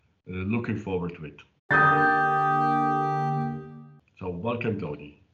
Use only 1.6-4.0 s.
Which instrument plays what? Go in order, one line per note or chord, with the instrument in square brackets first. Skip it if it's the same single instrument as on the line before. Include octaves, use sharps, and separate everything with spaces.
[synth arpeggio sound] D3 A#3 [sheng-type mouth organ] G4 [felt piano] D#6 G6 A6